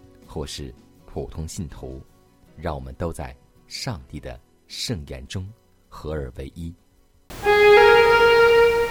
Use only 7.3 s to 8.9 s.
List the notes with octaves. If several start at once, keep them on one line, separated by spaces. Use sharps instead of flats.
G#4
A#4
A#4